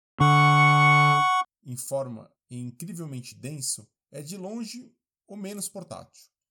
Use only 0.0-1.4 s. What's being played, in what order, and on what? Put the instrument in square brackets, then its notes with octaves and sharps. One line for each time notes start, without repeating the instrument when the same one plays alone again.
[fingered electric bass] D3 [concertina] F#5 C#6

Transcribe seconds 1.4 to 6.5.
em forma e incrivelmente denso, é de longe o menos portátil.